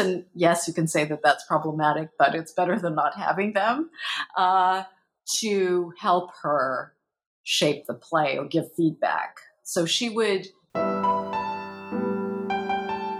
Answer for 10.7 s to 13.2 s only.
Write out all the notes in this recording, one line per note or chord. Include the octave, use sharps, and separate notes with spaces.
G2 E3 G3 B3 E5
B5
A5
A2 G3 B3
G5
G5
A5